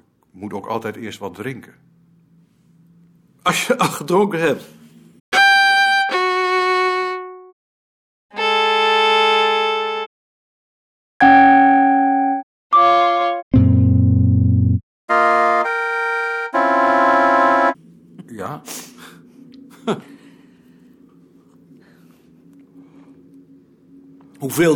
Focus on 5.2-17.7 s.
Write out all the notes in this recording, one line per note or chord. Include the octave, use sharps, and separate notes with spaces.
G5
F#4
G#3 A4
C#4 F#5 G5 G#6
F4 C#5 D6
F#2 A#2 C4
A#3 F4 D#5 F5
A#4 G5
C4 C#4 E4 F4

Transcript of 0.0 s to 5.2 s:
Ik moet ook altijd eerst wat drinken. Als je al gedronken hebt.